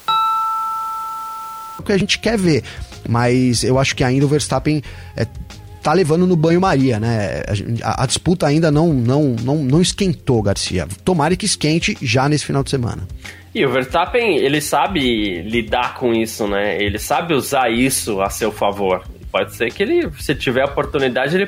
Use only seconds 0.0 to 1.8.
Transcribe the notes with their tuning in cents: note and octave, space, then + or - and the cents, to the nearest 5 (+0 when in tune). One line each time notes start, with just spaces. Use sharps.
A5 +15 E6 +15